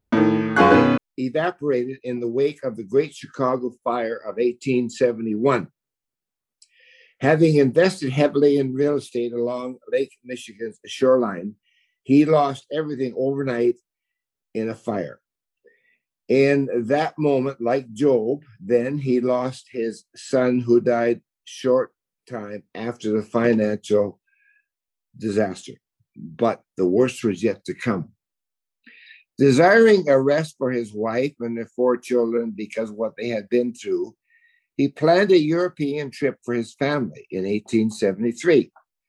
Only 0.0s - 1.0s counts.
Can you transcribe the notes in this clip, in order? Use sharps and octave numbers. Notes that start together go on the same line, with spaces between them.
A2 D#3
F#2 C#4 F4 G#4 C#6 F#6
B2 D#3 C#4 B4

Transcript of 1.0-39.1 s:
evaporated in the wake of the Great Chicago Fire of 1871. Having invested heavily in real estate along Lake Michigan's shoreline, he lost everything overnight in a fire. In that moment, like Job, then he lost his son who died short time after the financial disaster, but the worst was yet to come. Desiring a rest for his wife and their four children because what they had been through, he planned a European trip for his family in 1873.